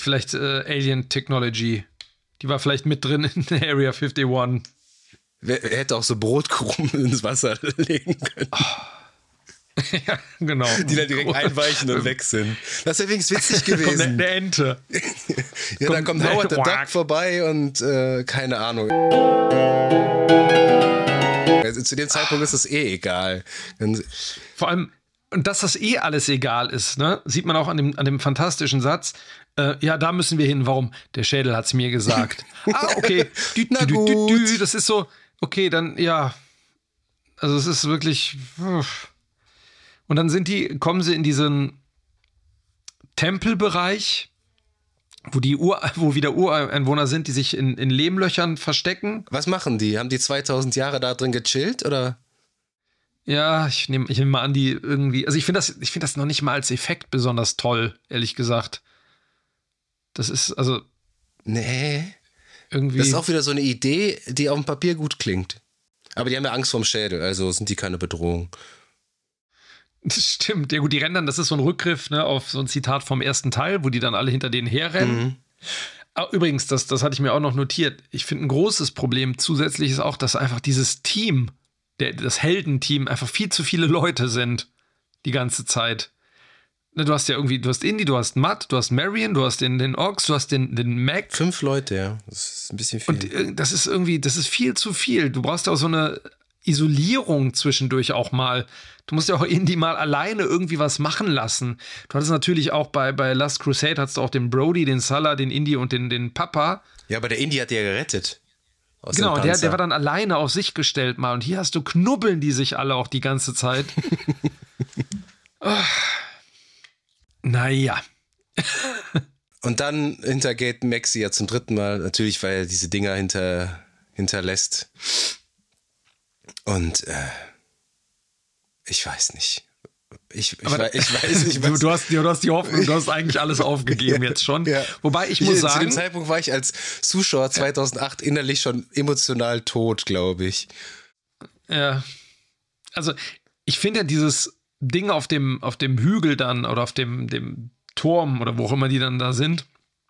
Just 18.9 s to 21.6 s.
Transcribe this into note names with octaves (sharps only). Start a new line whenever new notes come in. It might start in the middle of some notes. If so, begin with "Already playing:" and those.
Already playing: E3 G5 A5
A3 C4
C3
E3 G#3
E3 F#5 G#5
G#5
F5 G5
G3 B3
D#5 F5
C#3 E5 F#5
A#5
A5
E3 F#5 G#5